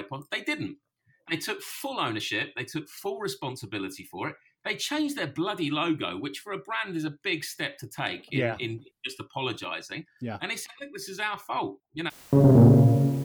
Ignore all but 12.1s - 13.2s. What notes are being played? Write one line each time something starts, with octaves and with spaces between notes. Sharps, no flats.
C#3
C3
A#2
C#3